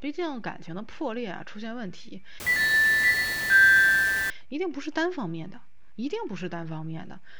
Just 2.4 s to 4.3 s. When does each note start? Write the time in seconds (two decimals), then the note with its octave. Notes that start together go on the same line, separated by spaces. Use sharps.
2.47 B6
2.56 A6
3.04 B6
3.50 G6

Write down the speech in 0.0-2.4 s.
毕竟感情的破裂啊，出现问题，